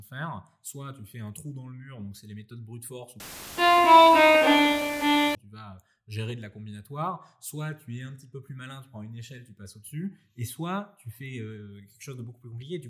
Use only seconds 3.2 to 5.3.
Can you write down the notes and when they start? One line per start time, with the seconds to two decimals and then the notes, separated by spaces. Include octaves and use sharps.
3.58 F4
3.86 E4
4.15 D#4
4.43 D4
5.01 D4